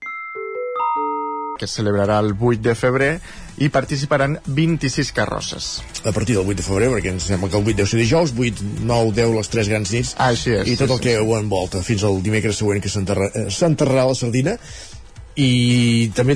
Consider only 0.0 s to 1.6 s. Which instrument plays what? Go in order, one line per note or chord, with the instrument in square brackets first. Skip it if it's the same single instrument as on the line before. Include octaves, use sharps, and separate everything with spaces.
[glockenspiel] E6 C7
[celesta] G4 A4
B4
[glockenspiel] A#5 D#6 [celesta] B5 E6
[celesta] D4 A4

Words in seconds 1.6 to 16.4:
que es celebrarà el 8 de febrer, hi participaran 26 carrosses. A partir del 8 de febrer, perquè ens sembla que el 8 deu ser dijous, 8, 9, 10, les 3 grans nits. Ah, així és. I tot sí, el que sí. ho envolta, fins al dimecres següent que s'enterrarà la sardina i també